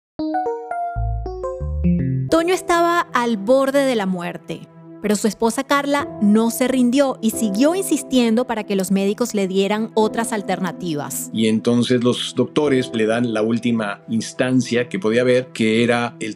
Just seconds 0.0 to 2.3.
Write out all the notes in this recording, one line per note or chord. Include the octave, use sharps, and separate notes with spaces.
D#4
F#5
A#4
F5
A1
F#4
C5
D2
F3
C3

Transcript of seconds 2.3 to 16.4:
Toño estaba al borde de la muerte. Pero su esposa Carla no se rindió y siguió insistiendo para que los médicos le dieran otras alternativas. Y entonces los doctores le dan la última instancia que podía haber, que era el